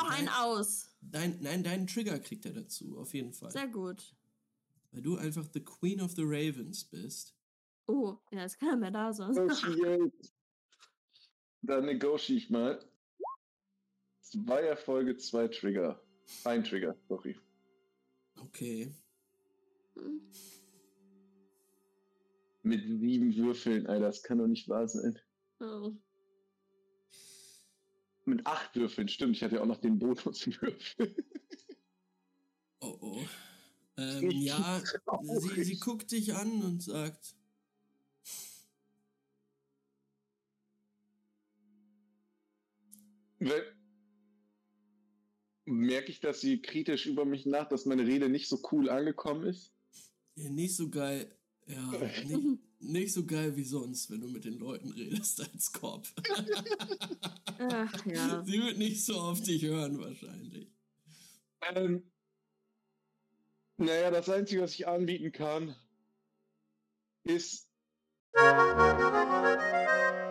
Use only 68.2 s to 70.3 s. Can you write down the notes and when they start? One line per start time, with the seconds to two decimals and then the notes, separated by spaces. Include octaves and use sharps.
68.36 C#3 A#4 C#5
68.57 F#4 A#4
68.67 D#2
68.76 F#4 A#4
68.97 C4 F#4 A#4
69.12 F4 G#4
69.28 F#3 F#4
69.43 A#4 C#5
69.58 F#3 D#5
69.73 F5
69.86 F#3 C5 D#5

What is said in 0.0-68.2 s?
auch einen aus. Dein, nein, deinen Trigger kriegt er dazu, auf jeden Fall. Sehr gut. Weil du einfach the Queen of the Ravens bist. Oh, ja, jetzt kann er mehr da sein. Dann negotiate ich mal. Zwei Erfolge, zwei Trigger. Ein Trigger, sorry. Okay. Mit sieben Würfeln, Alter, das kann doch nicht wahr sein. Oh. Mit acht Würfeln, stimmt, ich hatte ja auch noch den Bonuswürfel. Oh oh. Ähm, ja, sie, sie guckt dich an und sagt. Merke ich, dass sie kritisch über mich nach, dass meine Rede nicht so cool angekommen ist? Ja, nicht so geil. Ja, nicht, nicht so geil wie sonst, wenn du mit den Leuten redest als Cop. Ach ja. Sie wird nicht so auf dich hören, wahrscheinlich. Ähm, naja, das Einzige, was ich anbieten kann, ist